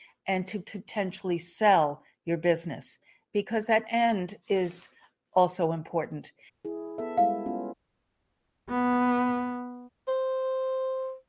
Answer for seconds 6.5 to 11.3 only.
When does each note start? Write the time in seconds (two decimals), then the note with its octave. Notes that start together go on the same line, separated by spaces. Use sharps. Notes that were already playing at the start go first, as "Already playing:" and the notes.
6.65 E4 G#4
6.98 B3 A4 E5
7.17 G3 G#3 E4 F5
7.46 B3 C#4 F4
8.69 B3
10.08 C5